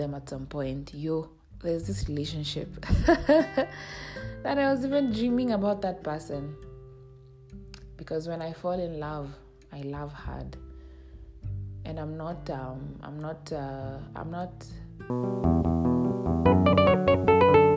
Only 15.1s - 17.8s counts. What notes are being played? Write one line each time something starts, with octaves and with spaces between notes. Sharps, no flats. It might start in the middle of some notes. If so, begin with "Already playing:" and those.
Already playing: B2
G3
E2
E2
B2
G3
E2
F#2 B4
D3 D5
D5
F#3 C#5
F#2 C#5
F#2 A4
B4
D3
A4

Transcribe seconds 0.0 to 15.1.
them at some point. Yo, there's this relationship that I was even dreaming about that person. Because when I fall in love, I love hard. And I'm not um I'm not uh I'm not